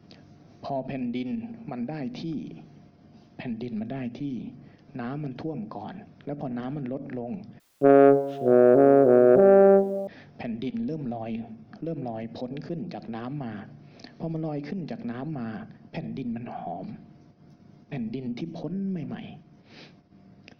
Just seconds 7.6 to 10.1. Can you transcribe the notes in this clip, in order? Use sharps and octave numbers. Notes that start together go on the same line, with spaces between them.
C#3
B2
C#3
B2
G3